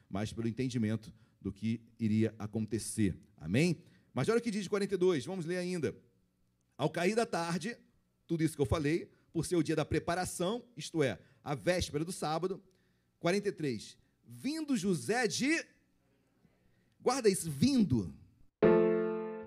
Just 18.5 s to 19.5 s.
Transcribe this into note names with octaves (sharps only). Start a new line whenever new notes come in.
F3 A3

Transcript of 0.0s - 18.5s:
Mas pelo entendimento do que iria acontecer. Amém? Mas olha o que diz 42, vamos ler ainda. Ao cair da tarde, tudo isso que eu falei, por ser o dia da preparação, isto é, a véspera do sábado. 43. Vindo José de. Guarda isso, vindo.